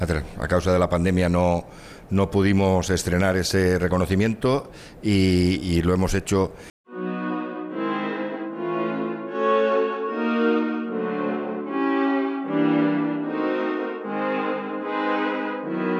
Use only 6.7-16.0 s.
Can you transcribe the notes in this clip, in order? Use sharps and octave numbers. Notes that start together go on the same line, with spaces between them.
F#3 B3 D#4 F#4
D#3 G#3 C4 E4
E3 A3 C#4 F4
A3 C#4 F#4 A4 C#5
A#3 D#4 F#4 A#4
D3 F#3 A3 C4
C#4 E4 G4
E3 G3 A#3 D4
A3 C4 D#4 F#4 A#4
D#3 G#3 C4
G#3 C4 D#4 G#4 B4
D#3 F#3 B3 E4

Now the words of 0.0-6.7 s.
A causa de la pandemia no, no pudimos estrenar ese reconocimiento y, lo hemos hecho